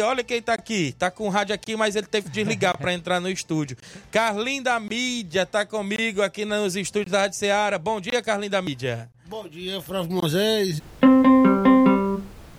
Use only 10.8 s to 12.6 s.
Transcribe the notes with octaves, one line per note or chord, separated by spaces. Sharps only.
C4
C4
G3
C4
G3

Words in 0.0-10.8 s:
Olha quem tá aqui. Tá com o rádio aqui, mas ele teve que desligar pra entrar no estúdio. Carlinho da Mídia tá comigo aqui nos estúdios da Rádio Ceará. Bom dia, Carlinho da Mídia. Bom dia, Flávio Moisés.